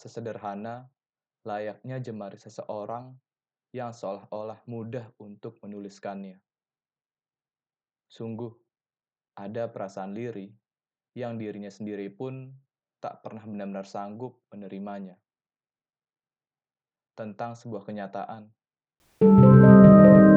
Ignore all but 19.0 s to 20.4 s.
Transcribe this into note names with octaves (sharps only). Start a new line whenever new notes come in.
G3 A4
C3
C5
C3
D#5
G3
D#3 D#5
C3
C5
D#3